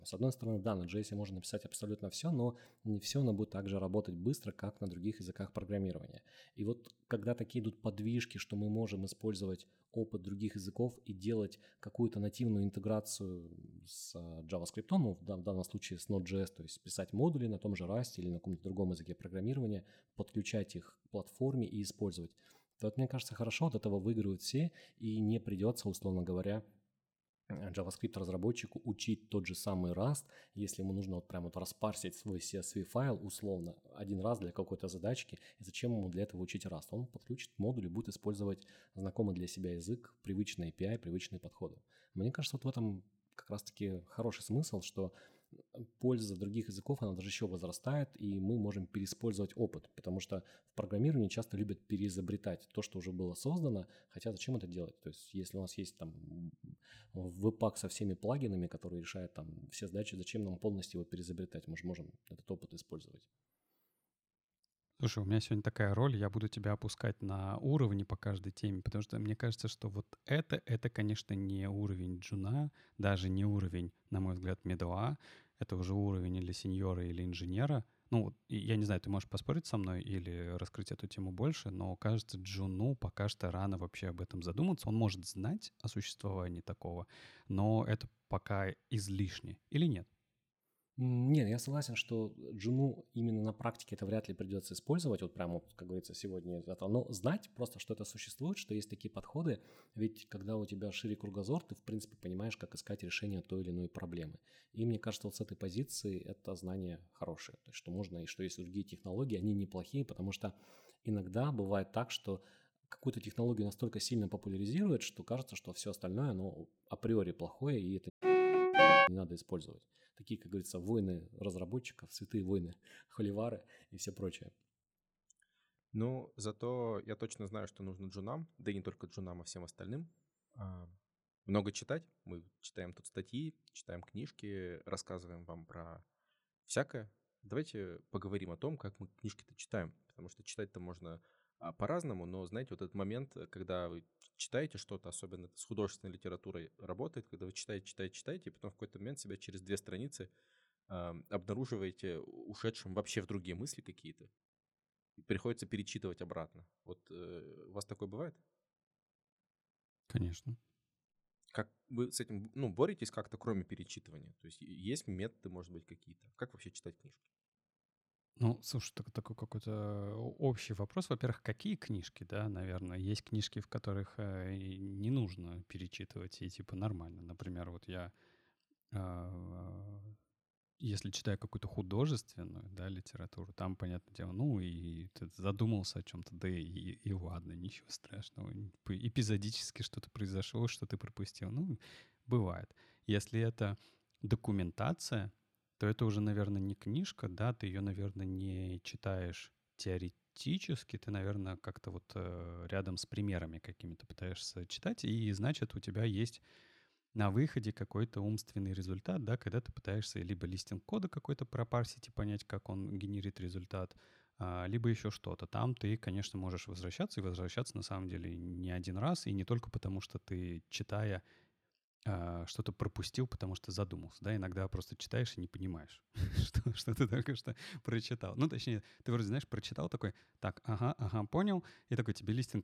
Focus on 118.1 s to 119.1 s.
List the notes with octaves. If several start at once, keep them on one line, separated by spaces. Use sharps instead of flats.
F#4
C#5 G5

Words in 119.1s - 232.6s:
не надо использовать. Такие, как говорится, войны разработчиков, святые войны, холивары и все прочее. Ну, зато я точно знаю, что нужно джунам, да и не только джунам, а всем остальным. А, много читать. Мы читаем тут статьи, читаем книжки, рассказываем вам про всякое. Давайте поговорим о том, как мы книжки-то читаем, потому что читать-то можно по-разному, но, знаете, вот этот момент, э, когда вы читаете что-то, особенно с художественной литературой работает, когда вы читаете, читаете, читаете, и потом в какой-то момент себя через две страницы э, обнаруживаете ушедшим вообще в другие мысли какие-то. И приходится перечитывать обратно. Вот э, у вас такое бывает? Конечно. Как вы с этим, ну, боретесь как-то, кроме перечитывания? То есть есть методы, может быть, какие-то? Как вообще читать книжки? Ну, слушай, так, такой какой-то общий вопрос. Во-первых, какие книжки, да, наверное? Есть книжки, в которых э, не нужно перечитывать, и типа нормально. Например, вот я, э, если читаю какую-то художественную, да, литературу, там, понятное дело, ну, и ты задумался о чем-то, да и, и ладно, ничего страшного. Эпизодически что-то произошло, что ты пропустил. Ну, бывает. Если это документация, то это уже, наверное, не книжка, да, ты ее, наверное, не читаешь теоретически, ты, наверное, как-то вот э, рядом с примерами какими-то пытаешься читать, и значит, у тебя есть на выходе какой-то умственный результат, да, когда ты пытаешься либо листинг кода какой-то пропарсить и понять, как он генерит результат, а, либо еще что-то. Там ты, конечно, можешь возвращаться и возвращаться на самом деле не один раз, и не только потому, что ты, читая, а, что-то пропустил, потому что задумался, да, иногда просто читаешь и не понимаешь, что, что ты только что прочитал. Ну, точнее, ты вроде, знаешь, прочитал такой, так, ага, ага, понял, и такой тебе листинг